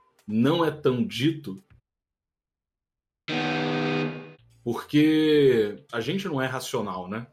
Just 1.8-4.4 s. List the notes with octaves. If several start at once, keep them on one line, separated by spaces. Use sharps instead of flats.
D#3 B3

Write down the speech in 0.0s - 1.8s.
não é tão dito